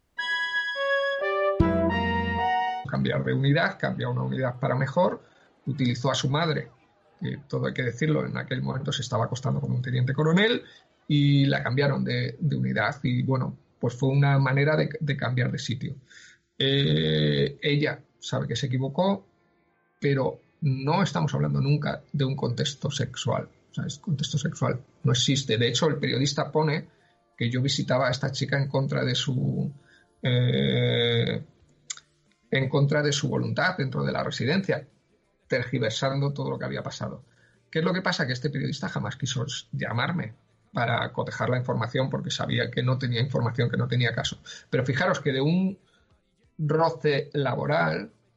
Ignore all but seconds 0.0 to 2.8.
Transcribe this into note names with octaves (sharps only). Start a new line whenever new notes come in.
B5 G#6
C#5
G4 D5
F2 F#3 G#3 E4 B4
A#3 A#5
F#5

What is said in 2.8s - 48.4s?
cambiar de unidad, cambió una unidad para mejor, utilizó a su madre, que todo hay que decirlo, en aquel momento se estaba acostando con un teniente coronel, y la cambiaron de, unidad y bueno, pues fue una manera de, cambiar de sitio. Eh, ella sabe que se equivocó, pero no estamos hablando nunca de un contexto sexual. Es contexto sexual no existe. De hecho, el periodista pone que yo visitaba a esta chica en contra de su eh, en contra de su voluntad dentro de la residencia, tergiversando todo lo que había pasado. ¿Qué es lo que pasa? Que este periodista jamás quiso llamarme para cotejar la información porque sabía que no tenía información, que no tenía caso. Pero fijaros que de un roce laboral